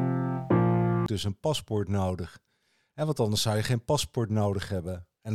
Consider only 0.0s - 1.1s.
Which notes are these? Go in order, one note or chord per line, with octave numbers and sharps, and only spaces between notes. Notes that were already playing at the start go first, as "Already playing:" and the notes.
Already playing: C3 F3
A#2 F3